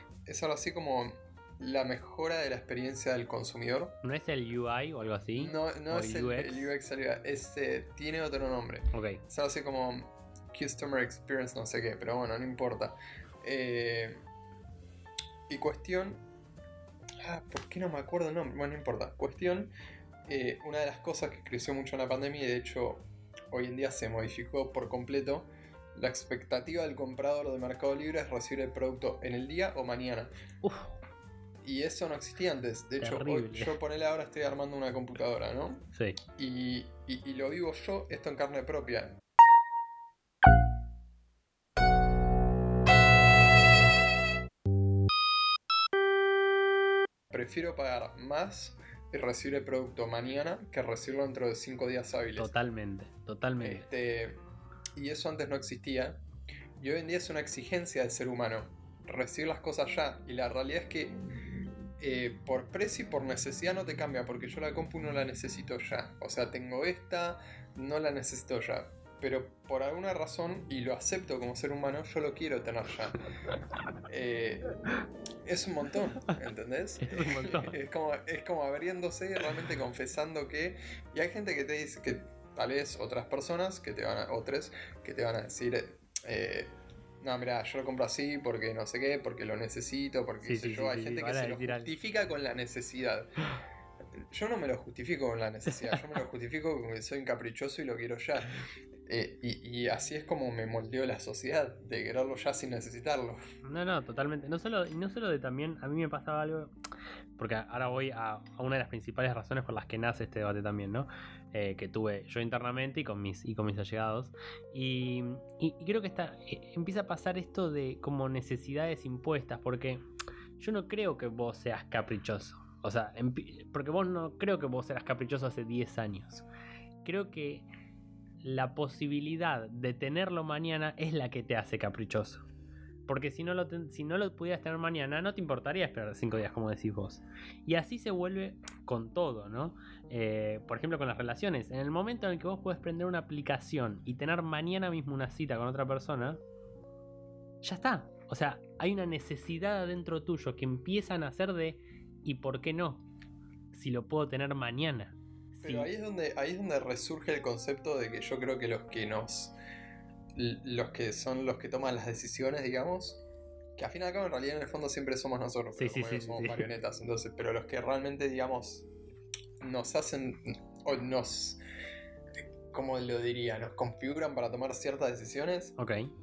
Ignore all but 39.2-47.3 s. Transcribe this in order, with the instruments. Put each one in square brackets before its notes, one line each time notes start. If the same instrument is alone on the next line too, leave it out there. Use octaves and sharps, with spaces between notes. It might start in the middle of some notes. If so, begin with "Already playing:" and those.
[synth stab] A#5
[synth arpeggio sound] A#1 F5 F#5 F#6
[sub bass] E1 [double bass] B1 [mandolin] F#5
[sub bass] A#2 [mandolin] C5 F#5 [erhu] E5
[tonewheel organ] G2
D#6
E6
G4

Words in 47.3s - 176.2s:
Prefiero pagar más y recibir el producto mañana que recibirlo dentro de cinco días hábiles. Totalmente, totalmente. Este, y eso antes no existía. Y hoy en día es una exigencia del ser humano, recibir las cosas ya. Y la realidad es que eh, por precio y por necesidad no te cambia, porque yo la compu no la necesito ya. O sea, tengo esta, no la necesito ya. Pero por alguna razón, y lo acepto como ser humano, yo lo quiero tener ya. Eh, es un montón, ¿entendés? Es un montón. es, como, es como abriéndose y realmente confesando que... Y hay gente que te dice que tal vez otras personas que te van a, otras que te van a decir... eh, no, mira, yo lo compro así porque no sé qué, porque lo necesito, porque Sí, qué sé sí, yo. sí, Hay gente que se lo algo. justifica con la necesidad. Yo no me lo justifico con la necesidad, yo me lo justifico con que soy un caprichoso y lo quiero ya. Eh, y, así es como me moldeó la sociedad, de quererlo ya sin necesitarlo. No, no, totalmente. No solo, no solo de también, a mí me pasaba algo, porque ahora voy a, una de las principales razones por las que nace este debate también, ¿no? Eh, que tuve yo internamente y con mis, y con mis allegados. Y, y- creo que está, eh, empieza a pasar esto de como necesidades impuestas, porque yo no creo que vos seas caprichoso. O sea, porque vos no creo que vos eras caprichoso hace 10 años. Creo que la posibilidad de tenerlo mañana es la que te hace caprichoso. Porque si no, lo si no lo pudieras tener mañana, no te importaría esperar 5 días, como decís vos. Y así se vuelve con todo, ¿no? Eh, por ejemplo, con las relaciones. En el momento en el que vos puedes prender una aplicación y tener mañana mismo una cita con otra persona, ya está. O sea, hay una necesidad adentro tuyo que empiezan a hacer de ¿y por qué no? Si lo puedo tener mañana. Pero ahí es donde ahí es donde resurge el concepto de que yo creo que los que nos los que son los que toman las decisiones, digamos, que al fin y al cabo en realidad en el fondo siempre somos nosotros, pero sí, como sí, sí, somos marionetas, entonces, pero los que realmente digamos nos hacen o nos como lo diría, nos configuran para tomar ciertas decisiones, Ok.